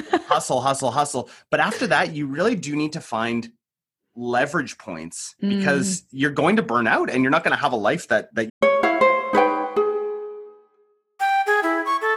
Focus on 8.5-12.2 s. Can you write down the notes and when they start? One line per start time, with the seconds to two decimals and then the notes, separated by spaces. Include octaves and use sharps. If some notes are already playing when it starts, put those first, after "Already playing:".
8.62 C#5
8.83 E4 C#5 F5
9.01 C5
9.33 D#4 B4 C#5 G5
9.76 G#4
11.20 G5
11.47 G#4
11.63 E4
11.86 C#6
12.02 A4